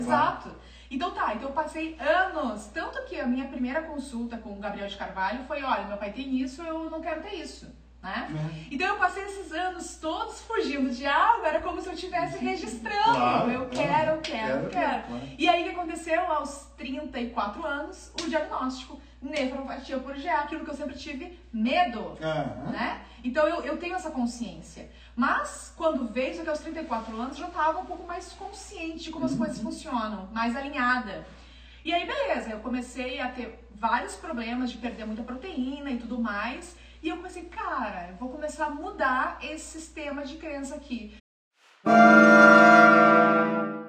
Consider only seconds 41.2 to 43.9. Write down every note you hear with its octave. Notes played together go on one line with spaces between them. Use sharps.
E3 G3 A3 D#4 F5 D6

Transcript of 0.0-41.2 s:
Exato. Então tá, então eu passei anos. Tanto que a minha primeira consulta com o Gabriel de Carvalho foi: olha, meu pai tem isso, eu não quero ter isso. Né? É. Então eu passei esses anos todos fugindo de algo, era como se eu estivesse registrando. Claro, eu quero, eu quero, eu Quero, quero. E aí o que aconteceu aos 34 anos o diagnóstico nefropatia por GA, aquilo que eu sempre tive medo, né? Então eu, eu tenho essa consciência. Mas quando isso aqui aos 34 anos, já estava um pouco mais consciente de como as coisas funcionam, mais alinhada. E aí, beleza, eu comecei a ter vários problemas de perder muita proteína e tudo mais. E eu comecei, cara, eu vou começar a mudar esse sistema de crença aqui.